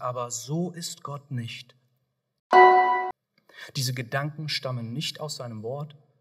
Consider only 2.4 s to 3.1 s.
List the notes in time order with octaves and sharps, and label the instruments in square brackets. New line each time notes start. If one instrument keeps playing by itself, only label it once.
[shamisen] F#4 [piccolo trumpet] B5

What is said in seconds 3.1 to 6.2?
Diese Gedanken stammen nicht aus seinem Wort,